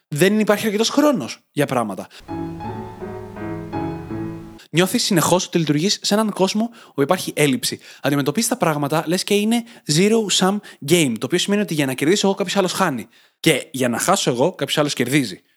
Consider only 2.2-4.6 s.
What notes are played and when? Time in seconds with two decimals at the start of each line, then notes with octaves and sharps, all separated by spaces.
2.28 F#2 E3 G#5
2.60 G#5
2.64 A2 F#3 A5
3.00 G#2 F#3
3.36 G#2 E3
3.73 F#2 C#3 E3 G#5
4.10 A2 E3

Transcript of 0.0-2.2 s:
δεν υπάρχει αρκετός χρόνος για πράγματα.